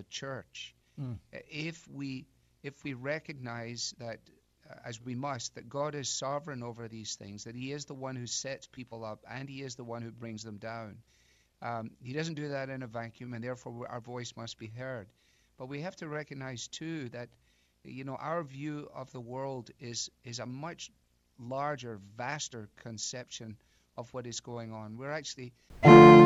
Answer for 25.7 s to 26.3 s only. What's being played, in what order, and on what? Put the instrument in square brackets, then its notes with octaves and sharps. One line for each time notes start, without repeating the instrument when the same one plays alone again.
[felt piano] D3 F3 A3 [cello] F4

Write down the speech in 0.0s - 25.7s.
church mm. if we if we recognize that as we must, that God is sovereign over these things, that He is the one who sets people up and He is the one who brings them down. Um, he doesn't do that in a vacuum, and therefore our voice must be heard. But we have to recognize too that you know our view of the world is is a much larger, vaster conception of what is going on. We're actually